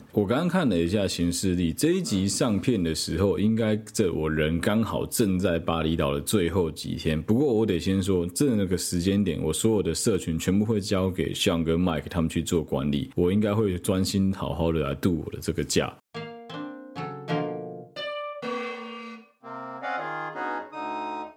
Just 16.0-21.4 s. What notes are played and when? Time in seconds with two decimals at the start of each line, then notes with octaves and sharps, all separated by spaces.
16.14 A#3 F5
16.50 C4 D4
16.96 C#3 F#3 A4
17.28 B2 D3 F3 A#3 F4 A#4
17.96 D5
18.42 A3
19.43 C3 A#3 C4
19.82 C4 C#4 D5 D#5 F5 F#5
19.98 D#3 F4 G#4
20.35 G2 B3 C#4 D#4 F#4 G#4
20.72 D2 D3 D#4 D#6